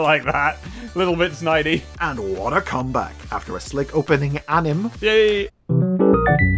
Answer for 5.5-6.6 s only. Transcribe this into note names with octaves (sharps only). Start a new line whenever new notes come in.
C3 E3
F#3
G3 C#4 E4 G4 A4 B4
A#1 A#4 D#6
A1 C#3 E3 D5 F#5 A6
B1 F#2 B6